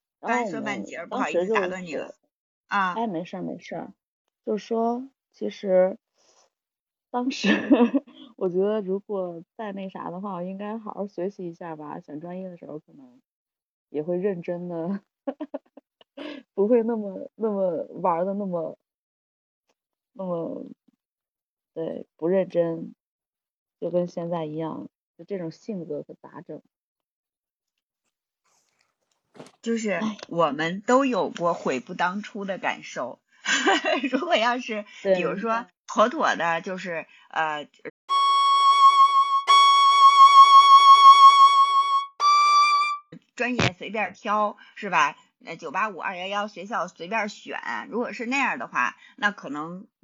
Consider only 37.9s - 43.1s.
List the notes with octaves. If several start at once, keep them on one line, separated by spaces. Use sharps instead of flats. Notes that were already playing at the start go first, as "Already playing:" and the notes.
C#6
C#6
D6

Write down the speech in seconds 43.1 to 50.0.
专业随便挑是吧？呃九八五二幺幺学校随便选，如果是那样的话，那可能